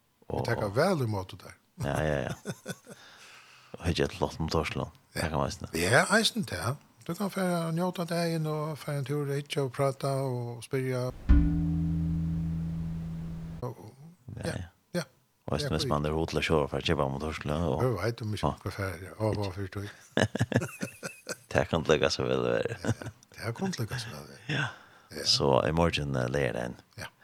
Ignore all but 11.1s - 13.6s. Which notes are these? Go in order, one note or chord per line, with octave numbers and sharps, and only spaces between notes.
E2 D4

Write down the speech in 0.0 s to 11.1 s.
Og... Vi takker vel i måte der. Ja, ja, ja. og har gett lott om Torsland. Det kan man eisen. Ja, eisen det, ja. Du kan fære njóta dagen og fære en tur ikke og prata og spyrja.